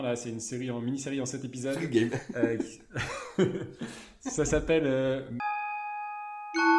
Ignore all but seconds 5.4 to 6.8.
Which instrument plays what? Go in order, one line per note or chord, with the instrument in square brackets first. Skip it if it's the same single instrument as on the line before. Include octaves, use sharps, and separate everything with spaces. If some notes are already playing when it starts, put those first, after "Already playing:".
Already playing: [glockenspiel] G#5 D#6 G#6 D#7
[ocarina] E4 [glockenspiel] A5 C#6 F#6 C#7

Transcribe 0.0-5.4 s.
Là, c'est une série en mini-série en 7 épisodes. Game. Euh, ça s'appelle euh,